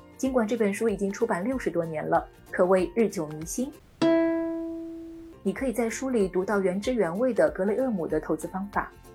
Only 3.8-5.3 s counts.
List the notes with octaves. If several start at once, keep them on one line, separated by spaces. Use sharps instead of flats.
E4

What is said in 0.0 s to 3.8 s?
尽管这本书已经出版六十多年了，可谓日久弥新。